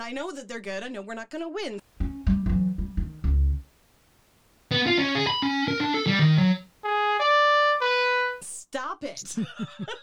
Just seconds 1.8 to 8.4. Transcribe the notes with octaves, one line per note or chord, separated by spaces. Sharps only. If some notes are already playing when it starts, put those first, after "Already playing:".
C#4
G3
E3 F#3
G3
D#3
C#2
B3
F4
C#4
G#4
B5
C#4
A#4
D4
A4
G3
D#3
F#3
G#4
D5
B4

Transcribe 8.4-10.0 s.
Stop it.